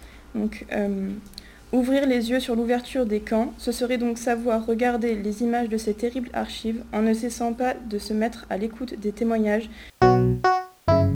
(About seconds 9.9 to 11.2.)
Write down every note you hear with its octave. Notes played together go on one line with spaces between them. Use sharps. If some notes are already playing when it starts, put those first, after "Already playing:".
B1 B2 F#3 F#4
F#4
G1 F#2 C#3 E4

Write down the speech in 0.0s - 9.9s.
Donc Ouvrir les yeux sur l'ouverture des camps, ce serait donc savoir regarder les images de ces terribles archives en ne cessant pas de se mettre à l'écoute des témoignages